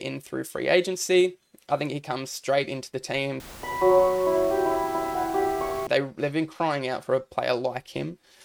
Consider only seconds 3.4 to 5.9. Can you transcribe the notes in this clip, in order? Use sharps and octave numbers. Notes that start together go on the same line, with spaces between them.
B5
F#3
C#6
E4
G4
E4
E4
F#5
G4
C#6